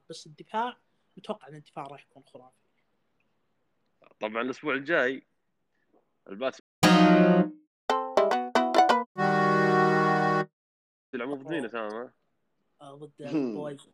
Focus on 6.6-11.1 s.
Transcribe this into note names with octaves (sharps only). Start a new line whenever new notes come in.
F3 F#3 D#4
C4 A4
G3 G#3 E4
B3 F#4
B3 E4 F#4
E4 D5 F#5
A#3 B4 B5
D#3 G3 F#4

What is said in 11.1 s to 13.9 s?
يلعبون ضد مين اسامه؟ ضد البويز.